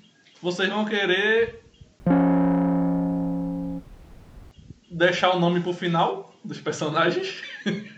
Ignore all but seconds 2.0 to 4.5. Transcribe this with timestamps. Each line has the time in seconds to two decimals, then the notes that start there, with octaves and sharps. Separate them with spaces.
2.06 F3 C#4